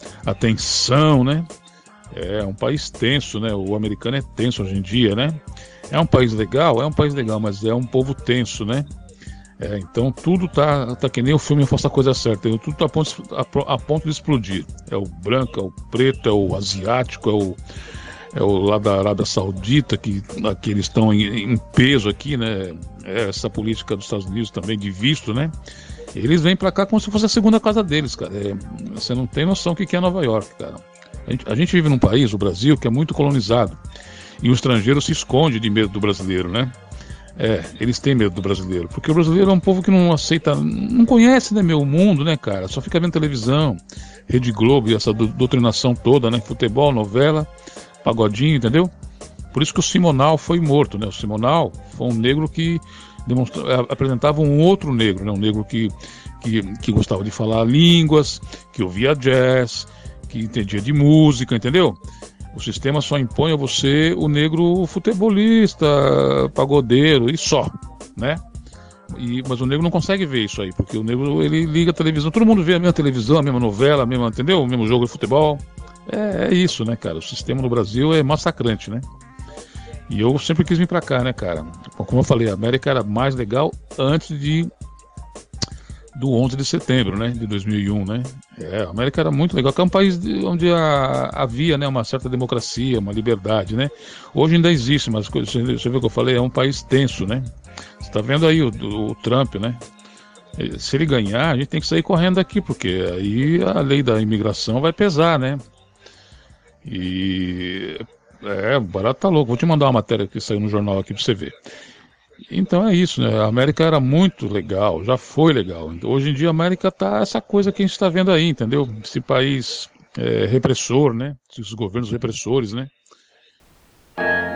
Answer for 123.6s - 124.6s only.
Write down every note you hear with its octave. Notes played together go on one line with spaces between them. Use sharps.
F2 A3 A#4 D#5 G#5